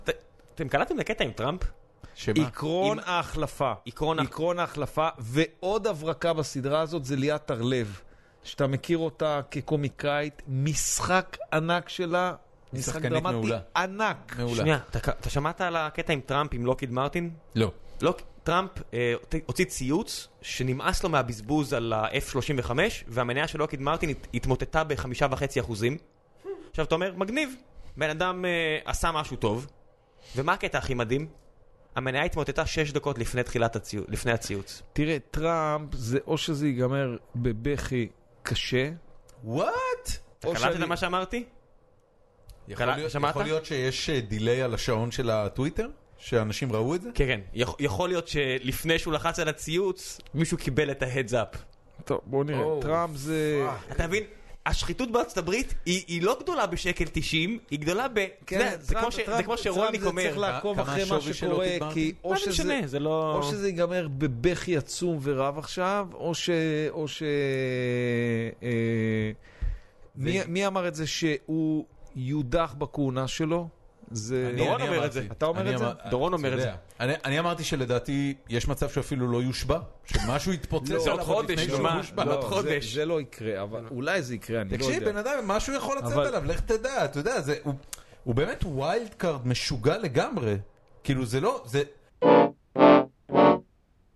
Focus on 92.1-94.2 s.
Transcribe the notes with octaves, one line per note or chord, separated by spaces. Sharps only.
C#3 F3 A#3 D4 B4
C3 F3 A3 D4
D2 C#3 F#3 A#3 D4